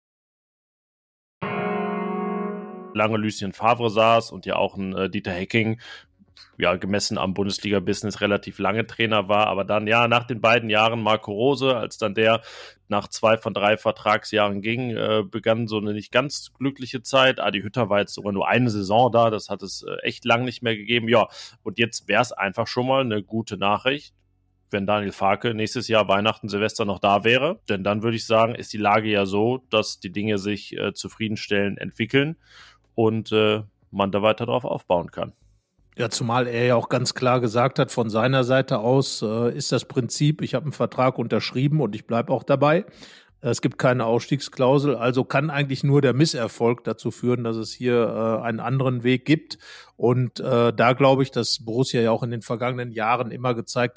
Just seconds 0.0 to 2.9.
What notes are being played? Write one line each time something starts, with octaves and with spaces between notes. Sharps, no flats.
F#3 G#3 A#3 F4 F#4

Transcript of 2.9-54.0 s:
lange Lucien Favre saß und ja auch ein äh, Dieter Hecking ja, gemessen am Bundesliga-Business relativ lange Trainer war. Aber dann, ja, nach den beiden Jahren Marco Rose, als dann der nach zwei von drei Vertragsjahren ging, äh, begann so eine nicht ganz glückliche Zeit. Adi Hütter war jetzt sogar nur eine Saison da, das hat es äh, echt lang nicht mehr gegeben. Ja, und jetzt wäre es einfach schon mal eine gute Nachricht, wenn Daniel Farke nächstes Jahr Weihnachten, Silvester noch da wäre. Denn dann würde ich sagen, ist die Lage ja so, dass die Dinge sich äh, zufriedenstellend entwickeln und äh, man da weiter drauf aufbauen kann. Ja, zumal er ja auch ganz klar gesagt hat, von seiner Seite aus äh, ist das Prinzip, ich habe einen Vertrag unterschrieben und ich bleibe auch dabei. Es gibt keine Ausstiegsklausel, also kann eigentlich nur der Misserfolg dazu führen, dass es hier äh, einen anderen Weg gibt. Und äh, da glaube ich, dass Borussia ja auch in den vergangenen Jahren immer gezeigt